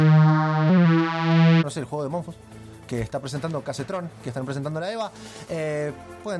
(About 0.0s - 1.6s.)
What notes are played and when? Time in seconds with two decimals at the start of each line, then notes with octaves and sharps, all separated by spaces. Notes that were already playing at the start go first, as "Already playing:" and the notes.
Already playing: D#3
0.70 F#3
0.77 F3
0.85 E3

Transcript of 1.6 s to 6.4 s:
no sé, el juego de Monfos. que está presentando Casetron, que están presentando la EVA. Eh, pueden